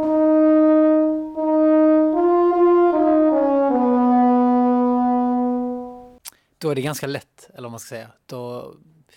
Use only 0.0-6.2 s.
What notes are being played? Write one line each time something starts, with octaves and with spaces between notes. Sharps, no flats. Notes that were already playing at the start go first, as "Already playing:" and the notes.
Already playing: D#4
D#4
F4
F4
D#4
C#4
B3